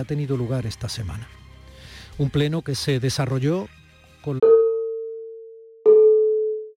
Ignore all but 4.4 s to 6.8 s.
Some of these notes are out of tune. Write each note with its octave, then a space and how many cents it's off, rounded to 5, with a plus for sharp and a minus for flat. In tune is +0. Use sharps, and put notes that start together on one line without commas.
A4 +40
A4 -30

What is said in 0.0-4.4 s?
ha tenido lugar esta semana. Un pleno que se desarrolló con